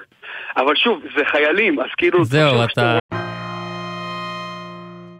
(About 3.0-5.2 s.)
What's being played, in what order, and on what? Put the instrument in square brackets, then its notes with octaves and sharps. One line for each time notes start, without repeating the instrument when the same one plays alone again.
[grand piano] A#1 F4 G6 [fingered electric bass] F3 [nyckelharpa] D#5 C6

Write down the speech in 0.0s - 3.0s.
אבל שוב, זה חיילים, אז כאילו, זהו, אתה- שאתם